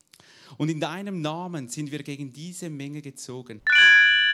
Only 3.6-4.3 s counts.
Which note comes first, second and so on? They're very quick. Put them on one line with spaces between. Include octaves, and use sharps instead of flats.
A6 F#6 D7 F#7 G#6